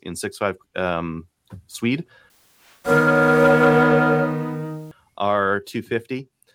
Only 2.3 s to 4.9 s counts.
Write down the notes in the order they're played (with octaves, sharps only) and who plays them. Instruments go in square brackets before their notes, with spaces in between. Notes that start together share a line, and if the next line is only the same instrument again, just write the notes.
[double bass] D#3 [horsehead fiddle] B3 [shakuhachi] A#4 [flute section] C#5 F#5 F6